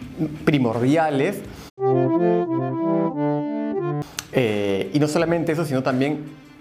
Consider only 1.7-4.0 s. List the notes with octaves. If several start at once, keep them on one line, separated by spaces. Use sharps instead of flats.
C3 G4
F4
E4
F3 A3 F4
C3 E4
F4
E4
E3 G3
C4
D3 D4
A3
G4
D3 F4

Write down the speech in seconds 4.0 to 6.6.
eh, y no solamente eso, sino también